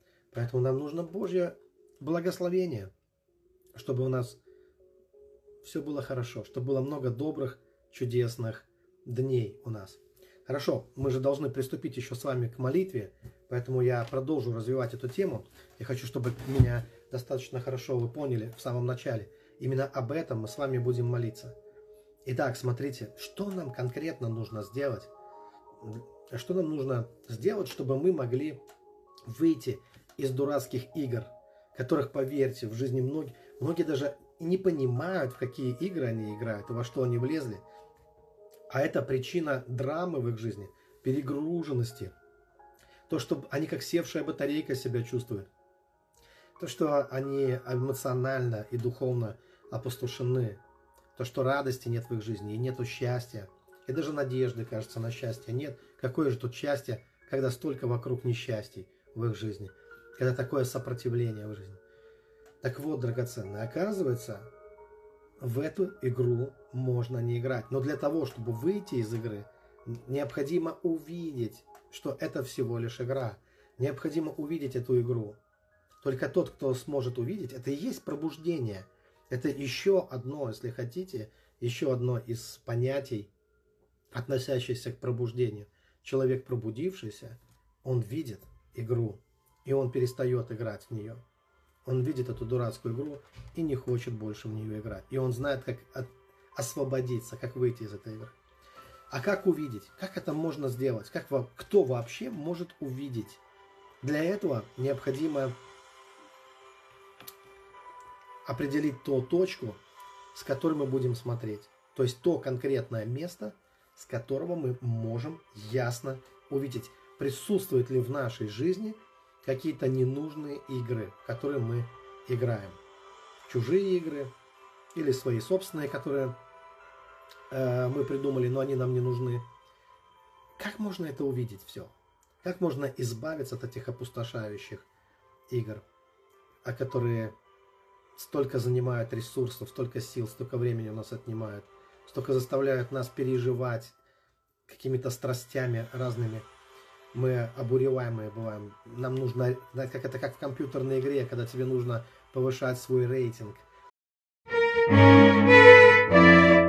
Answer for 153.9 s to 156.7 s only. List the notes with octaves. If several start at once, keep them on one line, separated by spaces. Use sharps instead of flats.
A#4
G#2 C#4 A#4
A4 B4
F2 E4 D5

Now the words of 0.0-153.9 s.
Поэтому нам нужно Божье благословение, чтобы у нас все было хорошо, чтобы было много добрых, чудесных дней у нас. Хорошо, мы же должны приступить еще с вами к молитве, поэтому я продолжу развивать эту тему. Я хочу, чтобы меня достаточно хорошо вы поняли в самом начале. Именно об этом мы с вами будем молиться. Итак, смотрите, что нам конкретно нужно сделать? Что нам нужно сделать, чтобы мы могли выйти из дурацких игр, которых, поверьте, в жизни многие, многие даже не понимают, в какие игры они играют во что они влезли. А это причина драмы в их жизни, перегруженности. То, что они как севшая батарейка себя чувствуют. То, что они эмоционально и духовно опустошены. То, что радости нет в их жизни и нету счастья. И даже надежды, кажется, на счастье нет. Какое же тут счастье, когда столько вокруг несчастий в их жизни– когда такое сопротивление в жизни. Так вот, драгоценное, оказывается, в эту игру можно не играть. Но для того, чтобы выйти из игры, необходимо увидеть, что это всего лишь игра. Необходимо увидеть эту игру. Только тот, кто сможет увидеть, это и есть пробуждение. Это еще одно, если хотите, еще одно из понятий, относящихся к пробуждению. Человек пробудившийся, он видит игру и он перестает играть в нее. Он видит эту дурацкую игру и не хочет больше в нее играть. И он знает, как освободиться, как выйти из этой игры. А как увидеть? Как это можно сделать? Как, кто вообще может увидеть? Для этого необходимо определить ту точку, с которой мы будем смотреть. То есть то конкретное место, с которого мы можем ясно увидеть, присутствует ли в нашей жизни какие-то ненужные игры, которые мы играем. Чужие игры или свои собственные, которые э, мы придумали, но они нам не нужны. Как можно это увидеть все? Как можно избавиться от этих опустошающих игр, а которые столько занимают ресурсов, столько сил, столько времени у нас отнимают, столько заставляют нас переживать какими-то страстями разными– мы обуреваемые бываем. Нам нужно, знаете, как это как в компьютерной игре, когда тебе нужно повышать свой рейтинг.